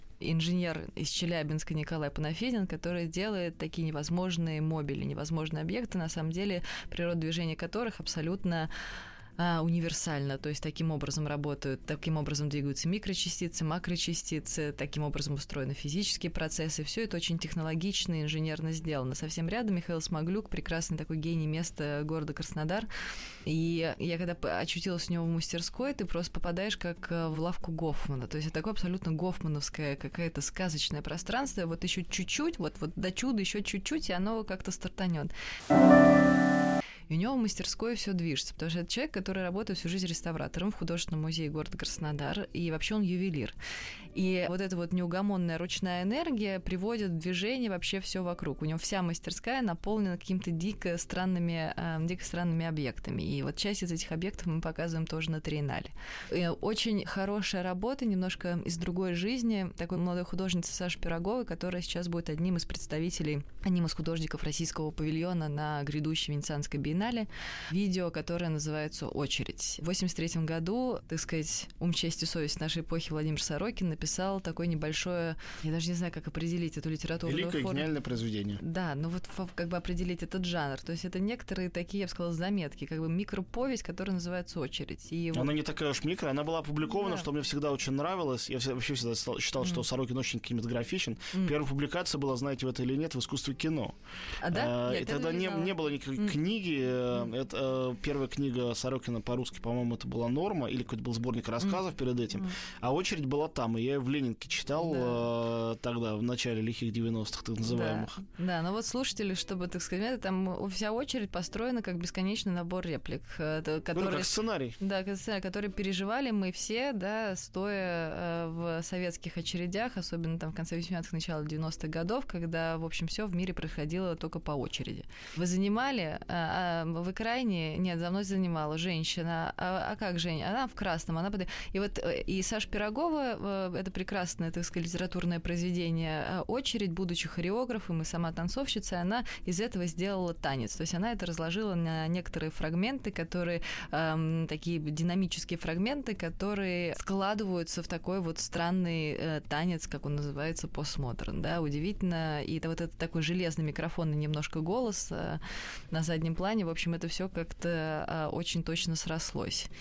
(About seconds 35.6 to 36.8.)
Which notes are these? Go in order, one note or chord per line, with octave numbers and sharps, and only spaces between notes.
D3 F#3 C4 E5
D5
D5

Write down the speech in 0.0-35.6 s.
инженер из Челябинска Николай Панафидин, который делает такие невозможные мобили, невозможные объекты, на самом деле природа движения которых абсолютно а, универсально, то есть таким образом работают, таким образом двигаются микрочастицы, макрочастицы, таким образом устроены физические процессы. Все это очень технологично и инженерно сделано. Совсем рядом Михаил Смоглюк, прекрасный такой гений места города Краснодар. И я когда очутилась у него в мастерской, ты просто попадаешь как э, в лавку Гофмана. То есть это такое абсолютно гофмановское какое-то сказочное пространство. Вот еще чуть-чуть, вот, вот до чуда еще чуть-чуть, и оно как-то стартанет.